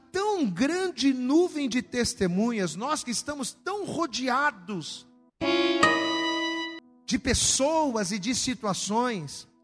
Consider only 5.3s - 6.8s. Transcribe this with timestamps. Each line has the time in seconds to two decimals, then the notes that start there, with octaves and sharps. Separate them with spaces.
5.42 C#4 E4 F4
5.83 D#5 B5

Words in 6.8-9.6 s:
de pessoas e de situações,